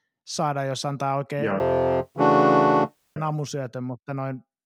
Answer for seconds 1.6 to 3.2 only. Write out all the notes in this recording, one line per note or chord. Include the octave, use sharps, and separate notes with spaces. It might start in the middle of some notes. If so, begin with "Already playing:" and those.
Already playing: F2 C3 F3
C#3 E3 A3 D4 F#4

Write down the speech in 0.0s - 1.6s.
saada jos antaa oikein Joo.